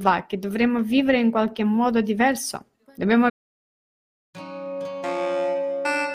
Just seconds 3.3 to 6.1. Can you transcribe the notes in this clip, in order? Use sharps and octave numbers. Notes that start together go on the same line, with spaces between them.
F#3 C#4 D#4
A#3 C#4
F3 C#4 C#5 D5
D4